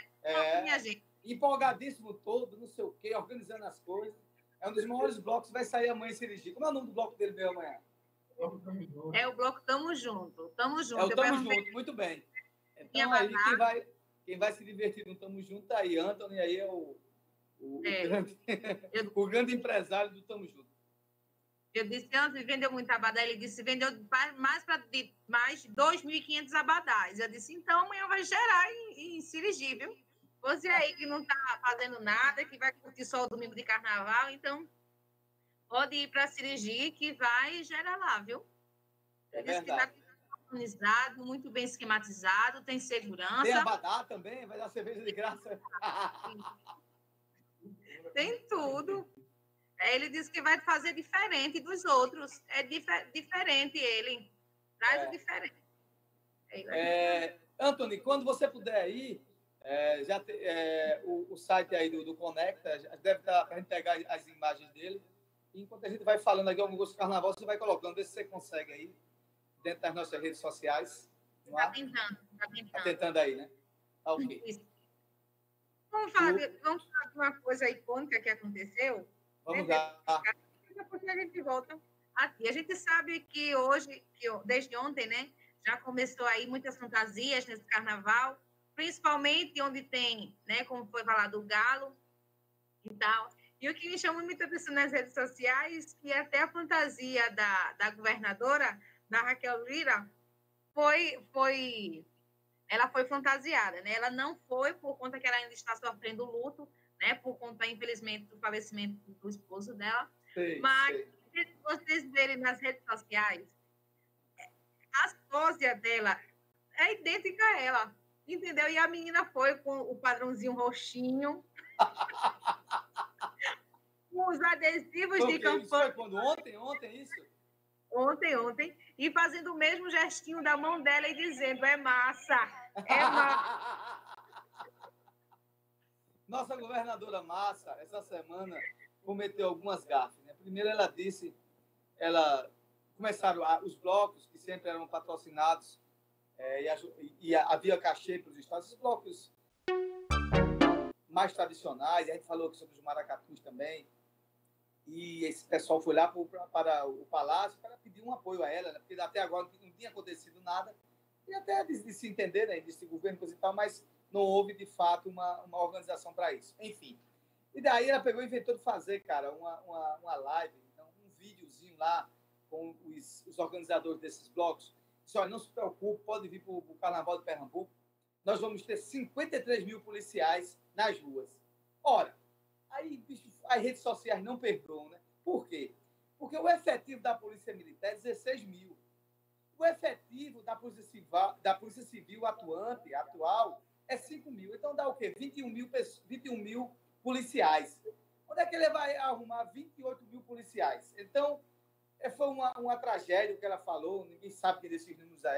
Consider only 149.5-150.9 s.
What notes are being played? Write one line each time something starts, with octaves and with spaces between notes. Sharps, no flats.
F#4
D2 D6 E6 G6
G1 D#2 D#3 F#3 A#4 C#5
C4 D4 E4 F4 G#4 D5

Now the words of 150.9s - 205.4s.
mais tradicionais. A gente falou aqui sobre os maracatus também. E esse pessoal foi lá para o palácio para pedir um apoio a ela, né? porque até agora não tinha acontecido nada. E até de, de se entender, né? desse governo coisa e tal, mas não houve de fato uma, uma organização para isso. Enfim. E daí ela pegou e inventou de fazer, cara, uma, uma, uma live, então, um videozinho lá com os, os organizadores desses blocos. Disse, olha, não se preocupe, pode vir para o Carnaval de Pernambuco. Nós vamos ter 53 mil policiais nas ruas. Ora, aí bicho, as redes sociais não perdoam, né? Por quê? Porque o efetivo da Polícia Militar é 16 mil. O efetivo da Polícia Civil, da Polícia Civil atuante, atual, é 5 mil. Então dá o quê? 21 mil, pesso- 21 mil policiais. Onde é que ele vai arrumar 28 mil policiais? Então, é, foi uma, uma tragédia o que ela falou, ninguém sabe quem desses números a